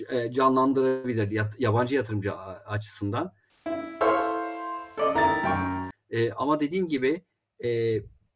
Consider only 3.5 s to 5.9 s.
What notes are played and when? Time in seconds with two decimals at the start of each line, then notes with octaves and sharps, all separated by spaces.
3.66 E4
4.01 E4 A4 C5 C#5 E5 F5
4.97 A4 D5 D#5
5.15 D#3 E4 A#5 A6
5.43 F#2 G5 C#6